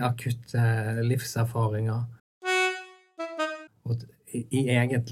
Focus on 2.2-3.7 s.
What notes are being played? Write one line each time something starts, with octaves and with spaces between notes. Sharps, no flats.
F#4
E4
D#4